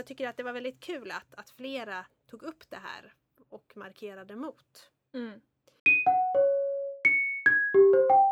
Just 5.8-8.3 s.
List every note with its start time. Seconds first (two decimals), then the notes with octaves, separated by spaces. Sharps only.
5.86 D#7
6.06 F#5
6.35 C#5
7.05 C#7
7.46 G#6
7.74 G4
7.93 C5
8.10 G5